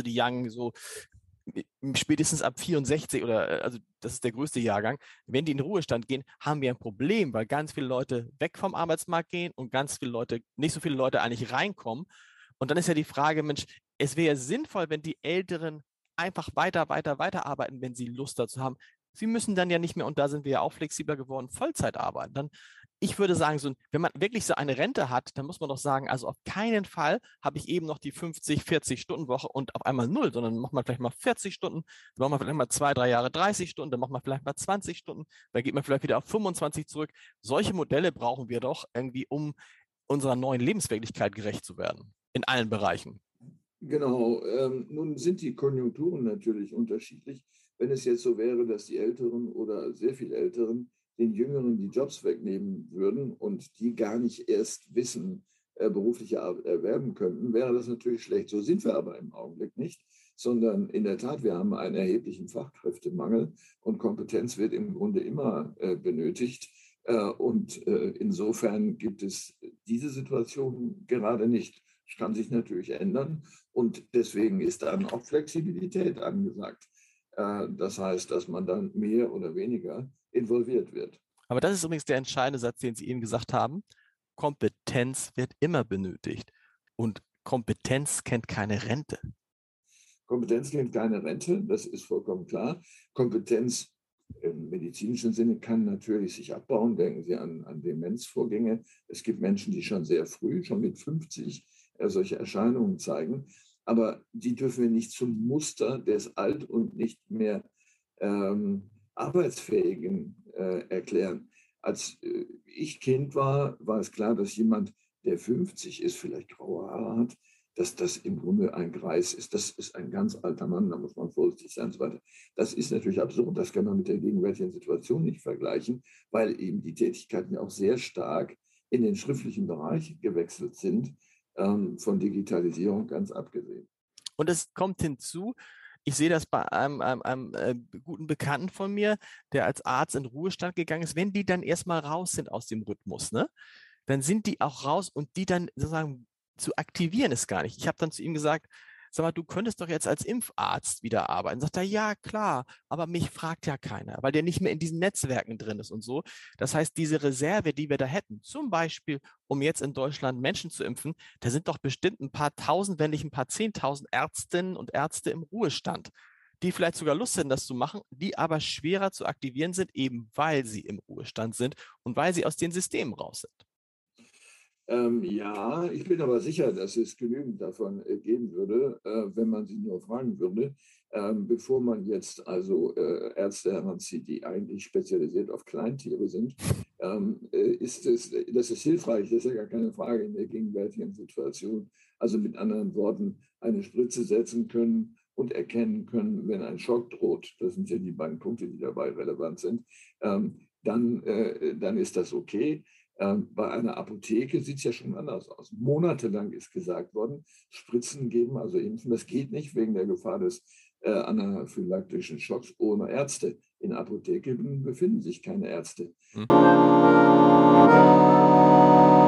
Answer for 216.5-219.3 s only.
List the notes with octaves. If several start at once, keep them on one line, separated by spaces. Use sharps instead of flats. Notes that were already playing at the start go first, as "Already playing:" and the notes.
Already playing: C#3 F3 A#3 D4 F4
C5
A#4
D3 F#3 B3 D#4 A#4
A4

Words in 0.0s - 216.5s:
die Young so spätestens ab 64 oder äh, also das ist der größte Jahrgang, wenn die in den Ruhestand gehen, haben wir ein Problem, weil ganz viele Leute weg vom Arbeitsmarkt gehen und ganz viele Leute, nicht so viele Leute eigentlich reinkommen. Und dann ist ja die Frage, Mensch, es wäre sinnvoll, wenn die Älteren einfach weiter, weiter, weiter arbeiten, wenn sie Lust dazu haben. Sie müssen dann ja nicht mehr, und da sind wir ja auch flexibler geworden, Vollzeit arbeiten. Dann, ich würde sagen, so, wenn man wirklich so eine Rente hat, dann muss man doch sagen, also auf keinen Fall habe ich eben noch die 50, 40 Stunden Woche und auf einmal null, sondern macht man vielleicht mal 40 Stunden, dann macht man vielleicht mal zwei, drei Jahre 30 Stunden, dann macht man vielleicht mal 20 Stunden, dann geht man vielleicht wieder auf 25 zurück. Solche Modelle brauchen wir doch irgendwie, um unserer neuen Lebenswirklichkeit gerecht zu werden. In allen Bereichen. Genau. Ähm, nun sind die Konjunkturen natürlich unterschiedlich. Wenn es jetzt so wäre, dass die Älteren oder sehr viel Älteren den Jüngeren die Jobs wegnehmen würden und die gar nicht erst wissen, äh, berufliche Arbeit erwerben könnten, wäre das natürlich schlecht. So sind wir aber im Augenblick nicht, sondern in der Tat, wir haben einen erheblichen Fachkräftemangel und Kompetenz wird im Grunde immer äh, benötigt. Äh, und äh, insofern gibt es diese Situation gerade nicht. Das kann sich natürlich ändern und deswegen ist dann auch Flexibilität angesagt. Äh, das heißt, dass man dann mehr oder weniger involviert wird. Aber das ist übrigens der entscheidende Satz, den Sie eben gesagt haben. Kompetenz wird immer benötigt. Und Kompetenz kennt keine Rente. Kompetenz kennt keine Rente, das ist vollkommen klar. Kompetenz im medizinischen Sinne kann natürlich sich abbauen. Denken Sie an, an Demenzvorgänge. Es gibt Menschen, die schon sehr früh, schon mit 50, äh, solche Erscheinungen zeigen aber die dürfen wir nicht zum Muster des alt und nicht mehr ähm, arbeitsfähigen äh, erklären. Als äh, ich Kind war, war es klar, dass jemand, der 50 ist, vielleicht graue Haare hat, dass das im Grunde ein Greis ist. Das ist ein ganz alter Mann, da muss man vorsichtig sein und so weiter. Das ist natürlich absurd, das kann man mit der gegenwärtigen Situation nicht vergleichen, weil eben die Tätigkeiten ja auch sehr stark in den schriftlichen Bereich gewechselt sind ähm, von Digitalisierung ganz abgesehen. Und es kommt hinzu, ich sehe das bei einem, einem, einem äh, guten Bekannten von mir, der als Arzt in Ruhestand gegangen ist, wenn die dann erstmal raus sind aus dem Rhythmus, ne, dann sind die auch raus und die dann sozusagen zu aktivieren ist gar nicht. Ich habe dann zu ihm gesagt, sag mal, du könntest doch jetzt als Impfarzt wieder arbeiten. Sagt er, ja, klar, aber mich fragt ja keiner, weil der nicht mehr in diesen Netzwerken drin ist und so. Das heißt, diese Reserve, die wir da hätten, zum Beispiel, um jetzt in Deutschland Menschen zu impfen, da sind doch bestimmt ein paar tausend, wenn nicht ein paar zehntausend Ärztinnen und Ärzte im Ruhestand die vielleicht sogar Lust hätten, das zu machen, die aber schwerer zu aktivieren sind, eben weil sie im Ruhestand sind und weil sie aus den Systemen raus sind. Ähm, ja, ich bin aber sicher, dass es genügend davon äh, geben würde, äh, wenn man sie nur fragen würde, ähm, bevor man jetzt also äh, Ärzte heranzieht, die eigentlich spezialisiert auf Kleintiere sind. Ähm, äh, ist es, das ist hilfreich, das ist ja gar keine Frage in der gegenwärtigen Situation. Also mit anderen Worten, eine Spritze setzen können und erkennen können, wenn ein Schock droht. Das sind ja die beiden Punkte, die dabei relevant sind. Ähm, dann, äh, dann ist das okay. Ähm, bei einer Apotheke sieht es ja schon anders aus. Monatelang ist gesagt worden, Spritzen geben, also impfen, das geht nicht wegen der Gefahr des äh, anaphylaktischen Schocks ohne Ärzte. In Apotheken befinden sich keine Ärzte. Hm.